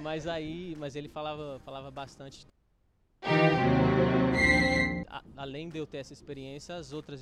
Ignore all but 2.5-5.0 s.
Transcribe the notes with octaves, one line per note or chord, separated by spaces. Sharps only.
D#3 E3 D#4 F4 G4
D#2 C3 F#3 C4
A#1 D#2 C4 B6 C7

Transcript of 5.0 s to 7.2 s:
a, além de eu ter essa experiência, as outras